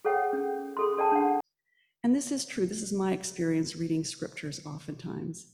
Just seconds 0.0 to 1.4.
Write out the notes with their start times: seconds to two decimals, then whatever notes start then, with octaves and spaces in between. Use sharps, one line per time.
0.05 G#4 A4 C#5 F#5 G5
0.33 C#4
0.77 G#4 A4 C6
0.97 A4 D5 G5 A5
1.12 D4 F#5